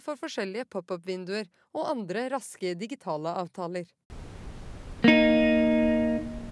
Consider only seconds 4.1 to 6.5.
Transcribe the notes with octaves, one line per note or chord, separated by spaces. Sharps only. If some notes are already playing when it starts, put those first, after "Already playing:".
A#3 D#4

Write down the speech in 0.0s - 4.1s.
for forskjellige pop-up-vinduer og andre raske digitale avtaler.